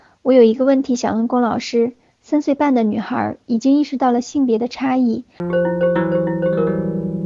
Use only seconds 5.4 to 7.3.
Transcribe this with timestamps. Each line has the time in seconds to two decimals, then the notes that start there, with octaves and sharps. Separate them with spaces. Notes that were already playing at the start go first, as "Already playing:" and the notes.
Already playing: F3
5.50 G4 C5
5.65 E4
5.81 G4 C5
5.95 E3 F#3 E4
6.12 G4 C5
6.27 E4
6.42 G4 C5
6.53 G3
6.57 E3 F#3 A#4
6.67 G3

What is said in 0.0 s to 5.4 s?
我有一个问题想问龚老师：三岁半的女孩已经意识到了性别的差异，